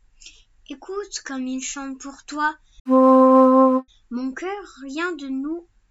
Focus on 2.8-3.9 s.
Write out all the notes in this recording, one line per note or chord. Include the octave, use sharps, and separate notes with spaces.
C4